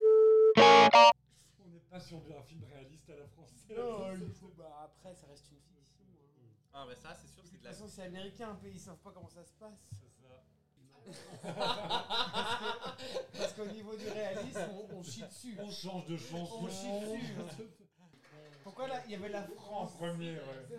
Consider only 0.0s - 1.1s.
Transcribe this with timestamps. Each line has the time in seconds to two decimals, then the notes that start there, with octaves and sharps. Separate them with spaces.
0.01 A4
0.57 A3 A#4 C#5 G#5
0.94 D5 F5 A#5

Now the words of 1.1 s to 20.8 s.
On n'est pas sur un film réaliste à la française. Non, il faut- bah, après, ça reste une fiction. Ah, mais ça, c'est sûr, De c'est toute de la. façon, c'est américain, un pays, ils savent pas comment ça se passe. C'est ça. Parce qu'au niveau du réalisme, on, on chie dessus. On change de chanson. On chie dessus. Pourquoi là, il y avait la En France premier, ouais.